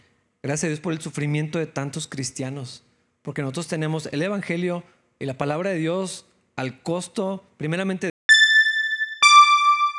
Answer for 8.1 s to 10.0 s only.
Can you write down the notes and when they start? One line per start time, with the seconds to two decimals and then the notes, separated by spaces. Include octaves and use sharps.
8.29 A6
9.23 D6